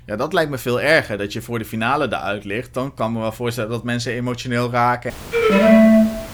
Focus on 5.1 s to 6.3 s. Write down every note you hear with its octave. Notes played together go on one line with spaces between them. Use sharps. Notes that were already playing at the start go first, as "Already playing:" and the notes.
A#4
A4
G3
A3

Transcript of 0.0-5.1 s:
Ja, dat lijkt me veel erger. Dat je voor de finale eruit ligt. Dan kan ik me wel voorstellen dat mensen emotioneel raken...